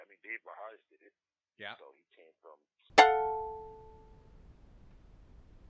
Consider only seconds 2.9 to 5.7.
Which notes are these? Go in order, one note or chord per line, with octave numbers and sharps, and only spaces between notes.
A4 F5 F#5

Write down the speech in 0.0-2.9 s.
I mean, Dave Merheje did it. yeah, So he came from